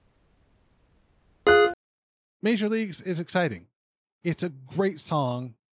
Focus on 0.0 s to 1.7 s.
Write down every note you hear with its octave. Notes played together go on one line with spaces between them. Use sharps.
F4 G#4 F#6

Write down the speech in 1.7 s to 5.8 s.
Major Leagues is exciting. It's a great song.